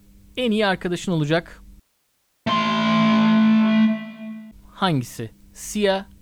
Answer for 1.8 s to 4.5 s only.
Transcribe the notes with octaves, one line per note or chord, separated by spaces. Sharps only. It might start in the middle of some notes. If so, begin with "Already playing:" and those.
A3 C6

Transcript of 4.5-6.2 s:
hangisi? Sia,